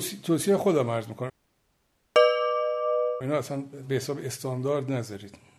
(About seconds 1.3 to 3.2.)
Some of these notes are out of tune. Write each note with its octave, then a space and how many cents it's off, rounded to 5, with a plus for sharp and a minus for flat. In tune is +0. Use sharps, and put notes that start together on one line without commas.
B4 -10 D#5 -35 D6 +0